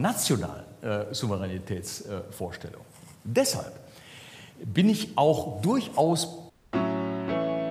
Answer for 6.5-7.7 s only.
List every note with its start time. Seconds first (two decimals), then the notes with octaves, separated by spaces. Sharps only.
6.73 A2 F#3 C#4 E5
7.28 E3 A3 C#4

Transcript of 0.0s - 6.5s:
nationalen äh, Souveränitätsvorstellung. Äh, Deshalb bin ich auch durchaus